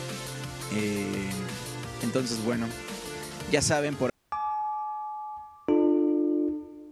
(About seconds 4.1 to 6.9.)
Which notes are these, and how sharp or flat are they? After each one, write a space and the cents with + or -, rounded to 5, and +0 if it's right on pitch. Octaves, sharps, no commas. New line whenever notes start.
G#5 +40 D6 -5
D4 +35 F4 +0 A4 -10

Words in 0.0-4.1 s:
Eh, entonces, bueno, ya saben, por